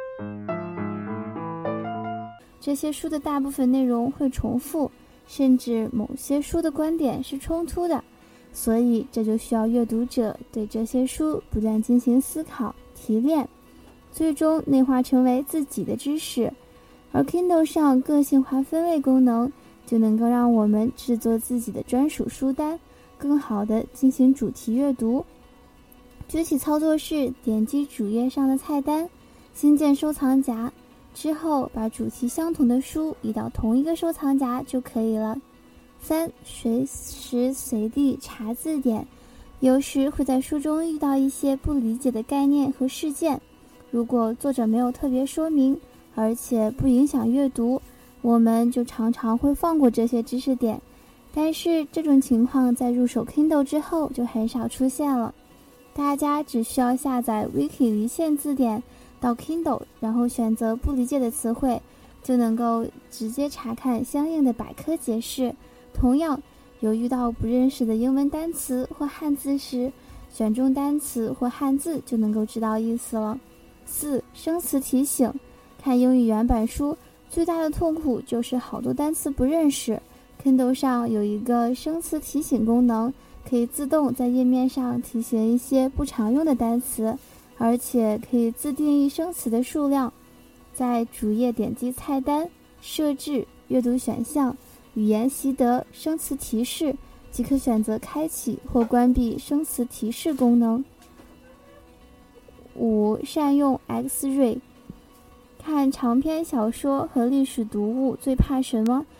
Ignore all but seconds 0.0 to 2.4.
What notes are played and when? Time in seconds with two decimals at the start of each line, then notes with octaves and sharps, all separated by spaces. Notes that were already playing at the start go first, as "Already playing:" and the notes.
Already playing: C5
0.19 G#2
0.49 F3 E5
0.77 G#2
1.07 A2
1.36 E3
1.65 A2 D5
1.84 F5
1.94 A2
2.04 F5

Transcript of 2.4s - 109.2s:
这些书的大部分内容会重复，甚至某些书的观点是冲突的，所以这就需要阅读者对这些书不断进行思考、提炼，最终内化成为自己的知识。而 Kindle 上个性化分类功能 就能够让我们制作自己的专属书单，更好的进行主题阅读。具体操作是点击主页上的菜单，新建收藏夹。之后，把主题相同的书移到同一个收藏夹就可以了。三、随时随地查字典，有时会在书中遇到一些不理解的概念和事件，如果作者没有特别说明，而且不影响阅读，我们就常常会放过这些知识点。但是这种情况在入手 Kindle 之后就很少出现了，大家只需要下载 Wiki 离线字典。到 Kindle，然后选择不理解的词汇，就能够直接查看相应的百科解释。同样，有遇到不认识的英文单词或汉字时，选中单词或汉字就能够知道意思了。四、生词提醒，看英语原版书最大的痛苦就是好多单词不认识。Kindle 上有一个生词提醒功能，可以自动在页面上提醒一些不常用的单词。而且可以自定义生词的数量，在主页点击菜单设置阅读选项，语言习得生词提示，即可选择开启或关闭生词提示功能。五、善用 X-ray，看长篇小说和历史读物最怕什么？